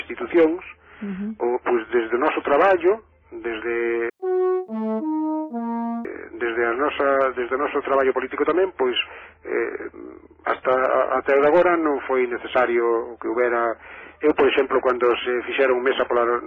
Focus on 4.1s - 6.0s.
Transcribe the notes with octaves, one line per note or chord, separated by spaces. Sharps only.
F#4
A3
D#4
A#3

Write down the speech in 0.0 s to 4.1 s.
institucións, uh -huh. o, pois desde o noso traballo, desde,